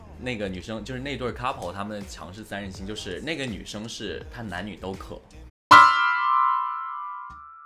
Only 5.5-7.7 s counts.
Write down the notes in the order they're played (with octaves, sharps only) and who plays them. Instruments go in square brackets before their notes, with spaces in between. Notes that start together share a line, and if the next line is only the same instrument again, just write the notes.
[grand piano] B5 C6 D6 E6 F6 B6